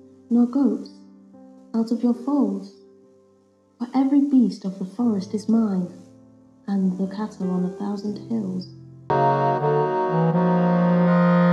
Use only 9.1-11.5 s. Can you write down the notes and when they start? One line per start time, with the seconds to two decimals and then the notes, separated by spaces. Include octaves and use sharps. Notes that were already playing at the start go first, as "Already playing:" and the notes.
Already playing: C#3 F#3 A#3 D#4 F#4
9.60 D3 F#3 A#3 D#4 F#4
10.08 E3
10.32 F3 F#3 A#3 D#4 F#4
11.05 F4 A#4 D#5 F#5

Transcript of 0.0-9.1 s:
nor goats out of your folds. For every beast of the forest is mine, and the cattle on a thousand hills.